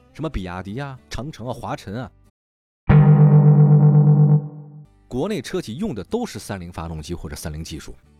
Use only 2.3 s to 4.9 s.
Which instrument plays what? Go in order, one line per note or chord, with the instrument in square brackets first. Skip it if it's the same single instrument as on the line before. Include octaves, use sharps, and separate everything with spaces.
[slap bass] D3 D#3 G3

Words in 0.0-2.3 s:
什么比亚迪啊、长城啊、华晨啊，